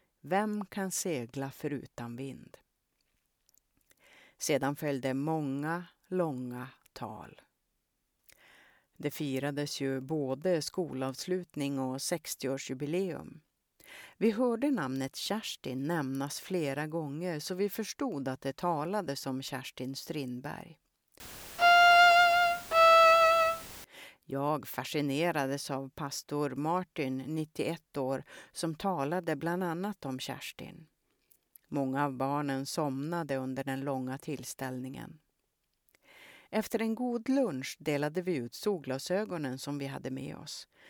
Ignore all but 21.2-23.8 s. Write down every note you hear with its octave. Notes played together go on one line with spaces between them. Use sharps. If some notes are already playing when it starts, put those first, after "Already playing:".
F5
E5